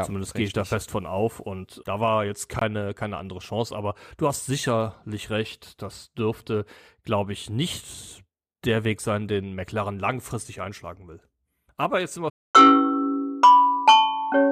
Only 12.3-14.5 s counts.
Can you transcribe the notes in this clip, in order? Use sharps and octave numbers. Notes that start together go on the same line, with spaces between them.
C#4 E4 G4 B4 C#6 E6
B5 D6
A5 C#6
C#4 G4 C#5